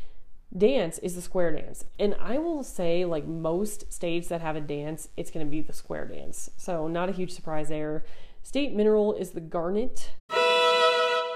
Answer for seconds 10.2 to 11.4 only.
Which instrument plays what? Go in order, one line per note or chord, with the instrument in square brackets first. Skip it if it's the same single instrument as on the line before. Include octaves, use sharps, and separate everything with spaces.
[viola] B4 E5